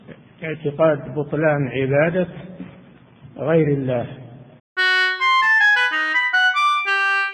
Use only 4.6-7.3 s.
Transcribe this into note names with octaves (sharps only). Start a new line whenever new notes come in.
F#4
C6
A5
G#5
B4
D#4
B5
F#5
D6
G4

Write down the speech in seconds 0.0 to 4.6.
اعتقاد بطلان عبادة غير الله